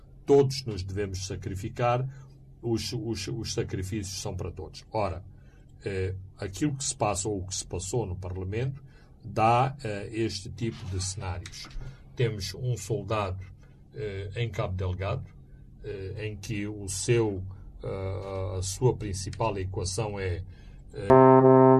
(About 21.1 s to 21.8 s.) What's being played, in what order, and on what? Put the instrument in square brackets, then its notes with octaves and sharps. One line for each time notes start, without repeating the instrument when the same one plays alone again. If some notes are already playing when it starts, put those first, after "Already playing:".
Already playing: [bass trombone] C3
C3